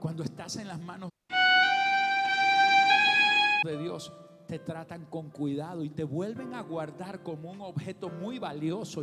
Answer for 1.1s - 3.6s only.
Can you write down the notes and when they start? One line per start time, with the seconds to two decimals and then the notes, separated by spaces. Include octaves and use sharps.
1.32 F#5
1.63 G5
2.27 G5
2.90 G#5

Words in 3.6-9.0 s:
de Dios, te tratan con cuidado y te vuelven a guardar como un objeto muy valioso